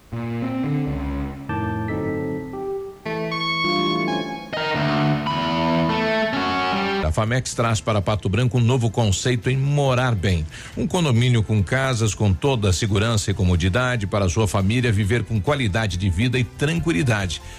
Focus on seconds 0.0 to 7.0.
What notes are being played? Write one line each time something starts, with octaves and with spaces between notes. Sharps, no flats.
A#2
C4
D3
C#2
F2 A2 D#3 A5 D6 G6
G1 F#3 C4 D#4 A4 B6
G4
E3 A3
C#6
G3 D4 F4
E3 F#3 A3
C#4 C5 G#5
A#4 D#5
D2
E2 B5
A3
C#4 F#4
G3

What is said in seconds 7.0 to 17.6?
A Famex traz para Pato Branco um novo conceito em morar bem. Um condomínio com casas com toda a segurança e comodidade para sua família viver com qualidade de vida e tranquilidade.